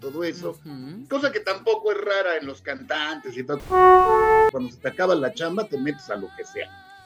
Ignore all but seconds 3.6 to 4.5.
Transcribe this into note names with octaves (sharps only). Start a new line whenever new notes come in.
F#4
A4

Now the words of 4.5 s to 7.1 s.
Cuando se te acaba la chamba, te metes a lo que sea.